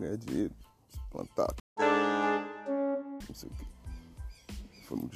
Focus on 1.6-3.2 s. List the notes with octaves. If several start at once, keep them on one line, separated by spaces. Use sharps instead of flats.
G#2 G#3 D4 A4
G#4
C#4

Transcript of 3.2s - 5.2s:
não sei o quê. Foi muito